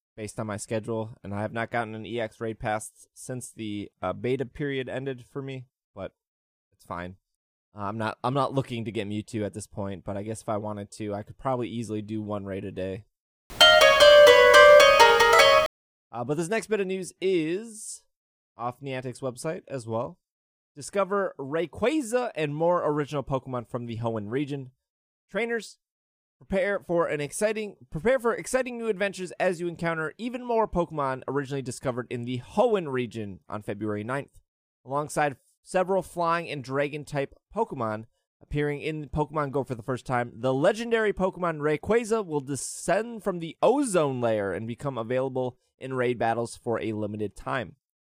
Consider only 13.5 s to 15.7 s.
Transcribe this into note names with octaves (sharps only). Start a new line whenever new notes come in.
D#5 F5
C#5 D#5
C5 D5
B4 C#5
C5 D5
C#5 D#5
G#4 A#4
G#4 A#4
E5
C#5 D#5